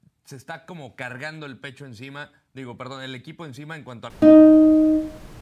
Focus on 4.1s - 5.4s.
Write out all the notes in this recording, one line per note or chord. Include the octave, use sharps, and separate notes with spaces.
D#4